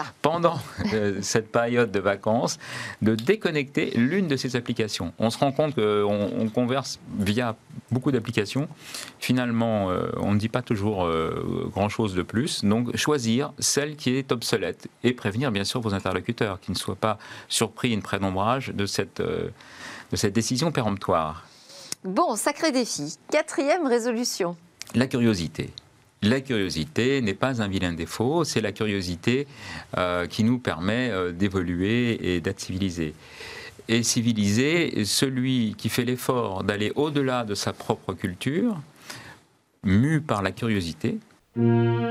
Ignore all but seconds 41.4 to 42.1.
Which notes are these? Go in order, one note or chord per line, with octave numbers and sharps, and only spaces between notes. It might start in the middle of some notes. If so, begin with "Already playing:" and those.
A#2 A#3